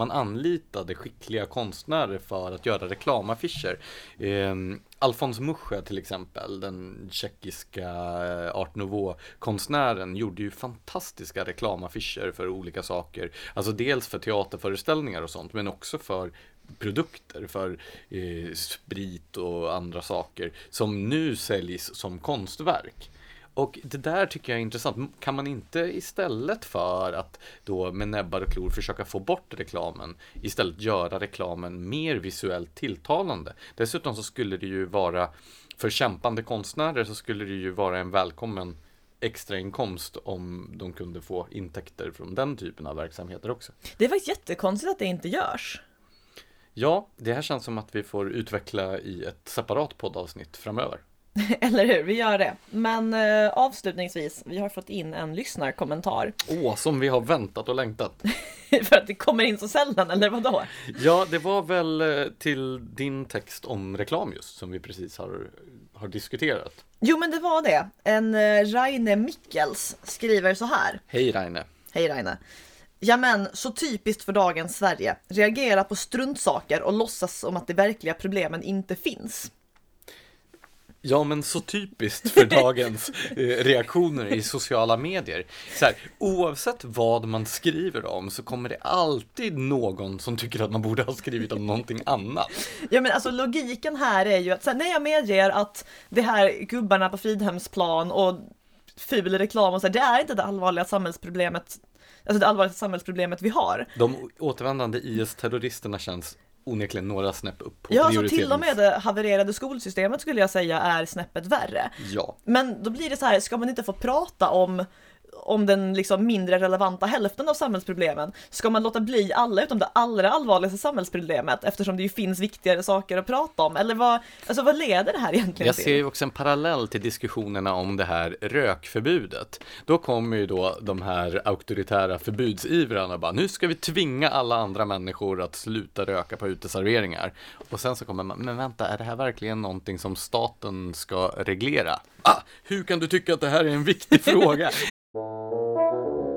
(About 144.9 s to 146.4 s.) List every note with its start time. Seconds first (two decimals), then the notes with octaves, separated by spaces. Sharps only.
145.15 A2
145.51 A#2
145.75 E4
145.91 B2
146.04 D2
146.18 C#2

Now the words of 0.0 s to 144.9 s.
Man anlitade skickliga konstnärer för att göra reklamaffischer. Eh, Alfons Mucha till exempel, den tjeckiska eh, art nouveau-konstnären, gjorde ju fantastiska reklamaffischer för olika saker. Alltså dels för teaterföreställningar och sånt, men också för produkter för eh, sprit och andra saker som nu säljs som konstverk. Och det där tycker jag är intressant. Kan man inte istället för att då med näbbar och klor försöka få bort reklamen istället göra reklamen mer visuellt tilltalande? Dessutom så skulle det ju vara för kämpande konstnärer så skulle det ju vara en välkommen extrainkomst om de kunde få intäkter från den typen av verksamheter också. Det är faktiskt jättekonstigt att det inte görs. Ja, det här känns som att vi får utveckla i ett separat poddavsnitt framöver. Eller hur, vi gör det. Men eh, avslutningsvis, vi har fått in en lyssnarkommentar. Åh, som vi har väntat och längtat. För att det kommer in så sällan, eller vadå? Ja, det var väl eh, till din text om reklam just, som vi precis har, har diskuterat. Jo, men det var det. En eh, Raine Mikkels skriver så här. Hej Raine. Hej Raine. Ja men, så typiskt för dagens Sverige. Reagera på struntsaker och låtsas som att de verkliga problemen inte finns. Ja, men så typiskt för dagens eh, reaktioner i sociala medier. Så här, oavsett vad man skriver om så kommer det alltid någon som tycker att man borde ha skrivit om någonting annat. Ja men alltså logiken här är ju att, så här, när jag medger att det här gubbarna på Fridhemsplan och ful reklam och så här, det är inte det allvarliga samhällsproblemet Alltså det allvarliga samhällsproblemet vi har. De återvändande IS-terroristerna känns onekligen några snäpp upp på Ja, alltså till och med det havererade skolsystemet skulle jag säga är snäppet värre. Ja. Men då blir det så här, ska man inte få prata om om den liksom mindre relevanta hälften av samhällsproblemen, ska man låta bli alla utom det allra allvarligaste samhällsproblemet eftersom det ju finns viktigare saker att prata om? Eller vad, alltså vad leder det här egentligen Jag till? ser ju också en parallell till diskussionerna om det här rökförbudet. Då kommer ju då de här auktoritära förbudsivrarna bara, nu ska vi tvinga alla andra människor att sluta röka på uteserveringar. Och sen så kommer man, men vänta, är det här verkligen någonting som staten ska reglera? Ah, hur kan du tycka att det här är en viktig fråga?